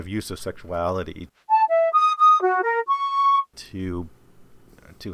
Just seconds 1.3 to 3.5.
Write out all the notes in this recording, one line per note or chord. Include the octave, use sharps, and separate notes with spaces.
A5
E5
D#6
D#6
F#4
A#4
C#6